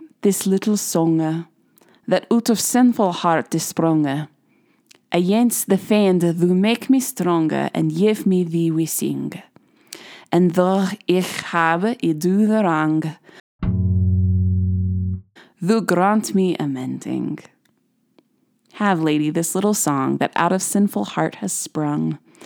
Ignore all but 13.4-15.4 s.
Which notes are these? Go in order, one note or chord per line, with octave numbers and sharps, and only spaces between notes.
F#2 A2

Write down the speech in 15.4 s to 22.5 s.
thou grant me amending. Have, lady, this little song that out of sinful heart has sprung.